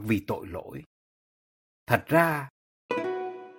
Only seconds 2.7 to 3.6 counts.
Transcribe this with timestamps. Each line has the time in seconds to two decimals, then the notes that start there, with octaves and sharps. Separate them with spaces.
2.91 B4
2.97 E4
3.04 F#4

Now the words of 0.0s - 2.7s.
vì tội lỗi. Thật ra,